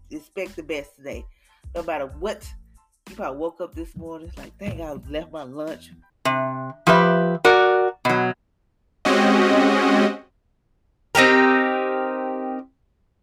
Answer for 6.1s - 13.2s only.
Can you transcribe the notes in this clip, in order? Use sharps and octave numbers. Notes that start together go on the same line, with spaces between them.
C3
F3 G4 B4 E5
F#4 A#4 D5
B2 F#3
G#3 C4 C#4 F#4 G4 D#5
C4 D#4 G4 A#4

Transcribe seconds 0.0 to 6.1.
Expect the best today. No matter what. You probably woke up this morning. It's like, dang, I left my lunch,